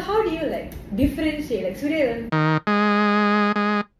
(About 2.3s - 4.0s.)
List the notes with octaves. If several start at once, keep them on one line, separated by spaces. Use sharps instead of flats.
D#3
G#3
G#3